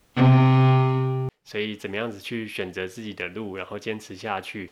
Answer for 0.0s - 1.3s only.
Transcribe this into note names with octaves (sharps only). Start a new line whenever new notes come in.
C3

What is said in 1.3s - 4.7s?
所以怎么样子去选择自己的路，然后坚持下去？